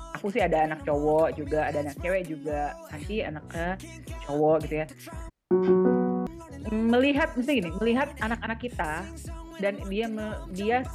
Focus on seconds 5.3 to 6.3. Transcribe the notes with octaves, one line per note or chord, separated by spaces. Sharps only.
F#3
F#3
B3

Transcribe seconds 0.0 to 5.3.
aku sih ada anak cowok juga ada anak cewek juga nanti anaknya cowok gitu ya